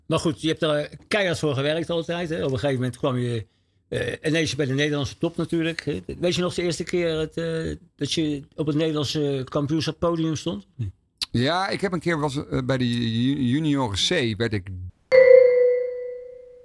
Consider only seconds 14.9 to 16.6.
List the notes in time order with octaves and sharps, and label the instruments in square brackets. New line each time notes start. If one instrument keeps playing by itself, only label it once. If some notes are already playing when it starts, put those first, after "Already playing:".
[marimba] B4 C5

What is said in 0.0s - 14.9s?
Maar goed, je hebt er keihard voor gewerkt altijd. Hè? Op een gegeven moment kwam je uh, ineens bij de Nederlandse top natuurlijk. Weet je nog de eerste keer uh, dat je op het Nederlandse kampioenschap podium stond? Ja, ik heb een keer was, uh, bij de junioren C werd ik